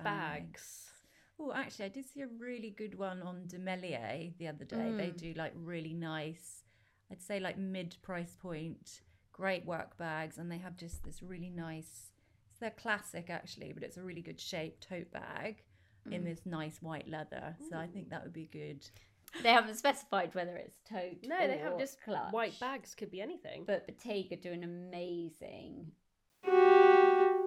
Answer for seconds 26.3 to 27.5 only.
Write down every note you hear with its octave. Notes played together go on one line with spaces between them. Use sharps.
F#4 G4